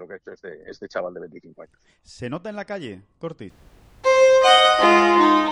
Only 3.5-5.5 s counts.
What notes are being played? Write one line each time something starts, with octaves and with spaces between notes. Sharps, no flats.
C5
D#5 F#5
G#3 F4
D#4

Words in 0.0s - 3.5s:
lo que ha hecho este, este chaval de 25 años. ¿Se nota en la calle, Corti?